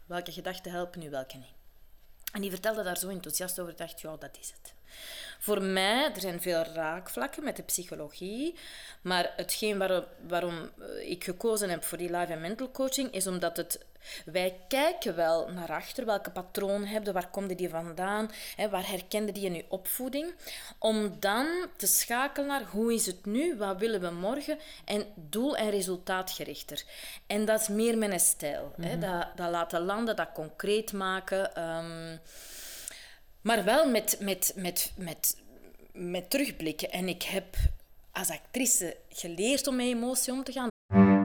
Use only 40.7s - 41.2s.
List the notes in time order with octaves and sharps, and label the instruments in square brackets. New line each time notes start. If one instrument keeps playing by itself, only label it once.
[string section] G2